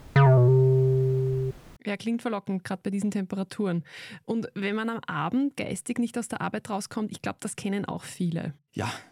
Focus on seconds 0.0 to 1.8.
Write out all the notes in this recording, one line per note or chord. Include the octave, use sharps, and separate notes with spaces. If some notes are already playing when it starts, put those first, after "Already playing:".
C#3
C3
B2
C3